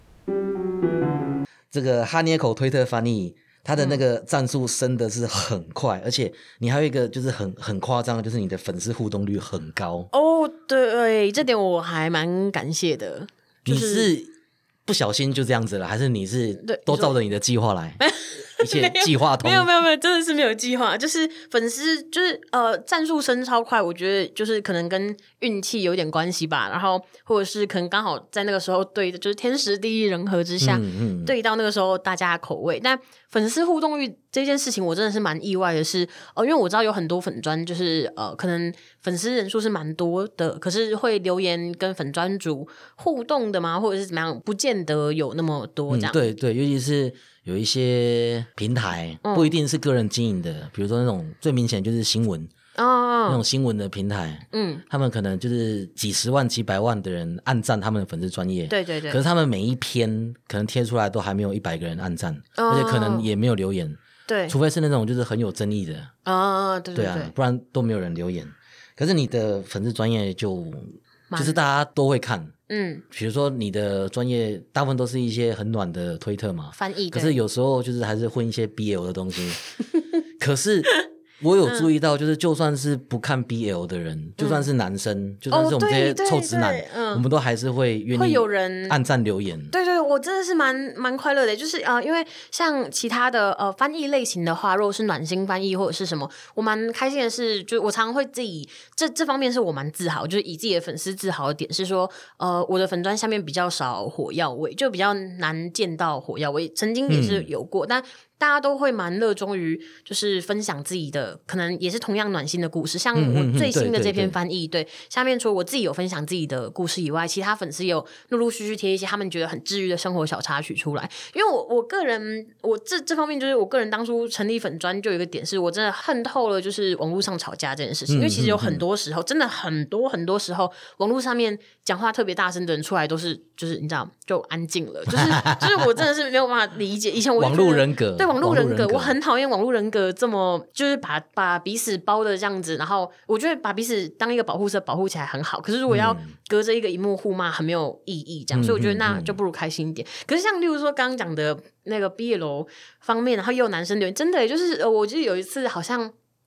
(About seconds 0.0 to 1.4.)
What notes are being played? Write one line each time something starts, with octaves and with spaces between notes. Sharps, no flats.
G3
F#3
E3
D3
C#3